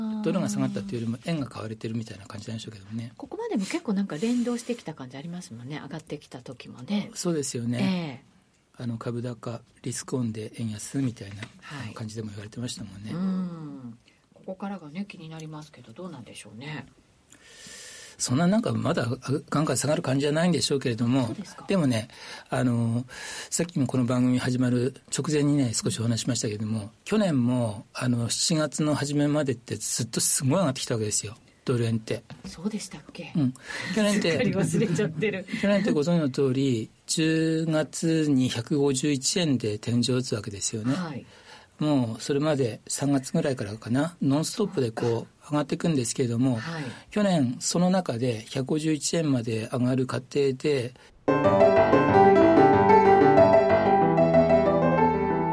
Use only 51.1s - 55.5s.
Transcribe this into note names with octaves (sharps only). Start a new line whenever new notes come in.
D3 C5
G2 D5
G3 E5
G1 E5
D3 C5
G2
G4
G3
E4
G1
D3 G4
G2 G4
G3 A4
G1 G4
D3 G4
G2 E5
G3 E5
G1 E5
G3 G5
E3
E2 E5
E2 E5
G3 E5
E3 D5
E2 C5
C5
E2 A4
G3
E3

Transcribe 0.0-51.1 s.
ドルが下がったっていうよりも円が買われてるみたいな感じなんでしょうけどもね。ここまでも結構なんか連動してきた感じありますもんね、上がってきた時もね。そうですよね。えーあの株高リスクオンで円安みたいな感じでも言われてましたもんね。んここからがね気になりますけどどうなんでしょうね。そんななんかまだガンガン下がる感じじゃないんでしょうけれども、でもね、あの、さっきもこの番組始まる直前にね、少しお話しましたけれども、去年も、あの、7月の初めまでってずっとすごい上がってきたわけですよ。ドル円って。そうでしたっけ？うん。去年って、忘れちゃってる。去年ってご存知の通り、10月に151円で天井打つわけですよね。はい。もうそれまで3月ぐらいからかな、ノンストップでこう上がっていくんですけれども、はい、去年その中で151円まで上がる過程で、